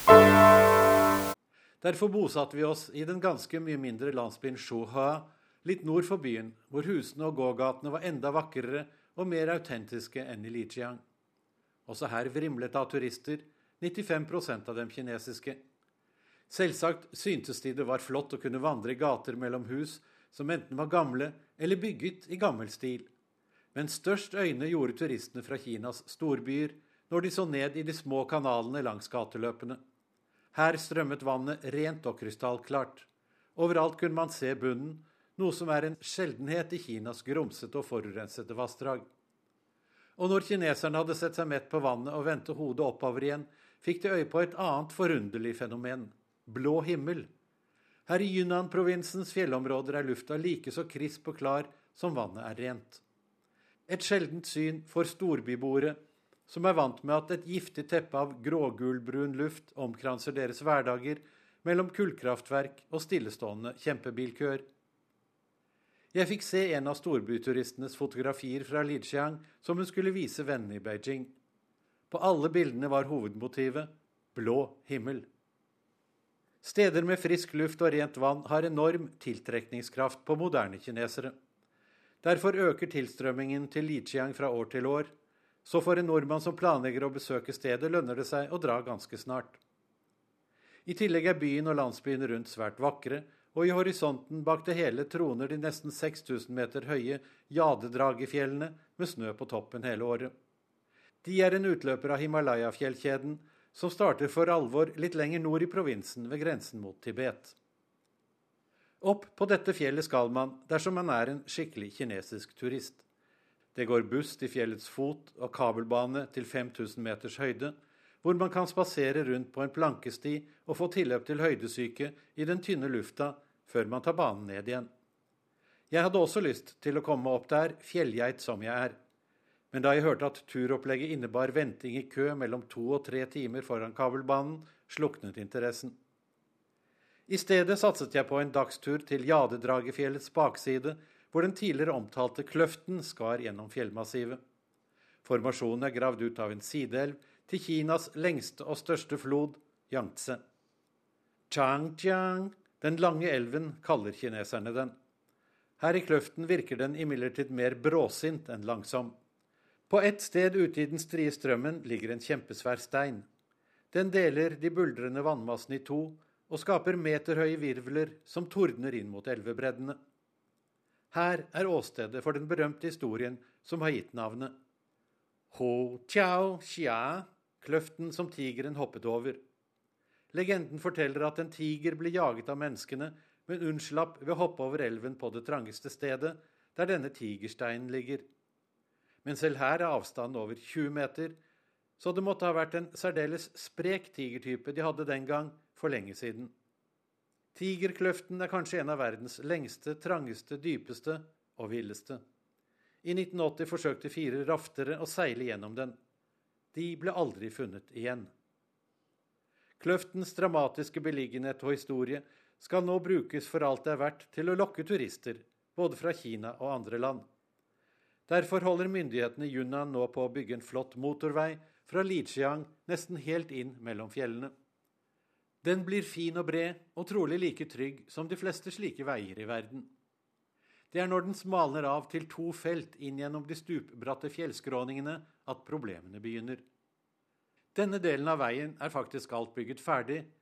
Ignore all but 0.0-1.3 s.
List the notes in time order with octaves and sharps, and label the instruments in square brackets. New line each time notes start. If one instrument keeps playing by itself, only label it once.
[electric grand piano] G2 A4 E5 C6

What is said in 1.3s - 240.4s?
Derfor bosatte vi oss i den ganske mye mindre landsbyen Shuha, litt nord for byen, hvor husene og gågatene var enda vakrere og mer autentiske enn i Lijiang. Også her vrimlet av turister, 95% av dem kinesiske. Selvsagt syntes de det var flott å kunne vandre gater mellom hus som enten var gamle eller bygget i gammel stil. Men størst øyne gjorde turistene fra Kinas storbyer når de så ned i de små kanalene langs gateløpene. Her strømmet vannet rent og krystallklart. Overalt kunne man se bunnen, noe som er en sjeldenhet i Kinas grumsete og forurensede vassdrag. Og når kineserne hadde sett seg mett på vannet og vendte hodet oppover igjen, fikk de øye på et annet forunderlig fenomen blå himmel. Her i Yunnan-provinsens fjellområder er lufta like så krisp og klar som vannet er rent. Et sjeldent syn for storbyboere, som er vant med at et giftig teppe av grågulbrun luft omkranser deres hverdager mellom kullkraftverk og stillestående kjempebilkøer. Jeg fikk se en av storbyturistenes fotografier fra Lijiang som hun skulle vise vennene i Beijing. På alle bildene var hovedmotivet blå himmel. Steder med frisk luft og rent vann har enorm tiltrekningskraft på moderne kinesere. Derfor øker tilstrømmingen til Lijiang fra år til år. Så for en nordmann som planlegger å besøke stedet, lønner det seg å dra ganske snart. I tillegg er byen og landsbyen rundt svært vakre, og i horisonten bak det hele troner de nesten 6000 meter høye Jadedragefjellene med snø på toppen hele året. De er en utløper av Himalaya-fjellkjeden som starter for alvor litt lenger nord i provinsen ved grensen mot Tibet. Opp på dette fjellet skal man dersom man er en skikkelig kinesisk turist. Det går buss til fjellets fot og kabelbane til 5000 meters høyde, hvor man kan spasere rundt på en plankesti og få tilløp til høydesyke i den tynne lufta før man tar banen ned igjen. Jeg hadde også lyst til å komme opp der, fjellgeit som jeg er. Men da jeg hørte at turopplegget innebar venting i kø mellom to og tre timer foran kabelbanen, sluknet interessen. I stedet satset jeg på en dagstur til Jadedragefjellets bakside, hvor den tidligere omtalte Kløften skar gjennom fjellmassivet. Formasjonen er gravd ut av en sideelv til Kinas lengste og største flod, Yangtze. Changjiang, den lange elven, kaller kineserne den. Her i Kløften virker den imidlertid mer bråsint enn langsom. På ett sted ute i den strie strømmen ligger en kjempesvær stein. Den deler de buldrende vannmassene i to og skaper meterhøye virvler som tordner inn mot elvebreddene. Her er åstedet for den berømte historien som har gitt navnet. Ho Tiao Xia, kløften som tigeren hoppet over. Legenden forteller at en tiger ble jaget av menneskene, men unnslapp ved å hoppe over elven på det trangeste stedet, der denne tigersteinen ligger men selv her er avstanden over 20 meter, så det måtte ha vært en særdeles sprek tigertype de hadde den gang, for lenge siden. Tigerkløften er kanskje en av verdens lengste, trangeste, dypeste og villeste. I 1980 forsøkte fire raftere å seile gjennom den. De ble aldri funnet igjen. Kløftens dramatiske beliggenhet og historie skal nå brukes for alt det er verdt til å lokke turister både fra Kina og andre land. Derfor holder myndighetene Yunnan nå på å bygge en flott motorvei fra Lijiang nesten helt inn mellom fjellene. Den blir fin og bred, og trolig like trygg som de fleste slike veier i verden. Det er når den smalner av til to felt inn gjennom de stupbratte fjellskråningene at problemene begynner. Denne delen av veien er faktisk alt bygget ferdig,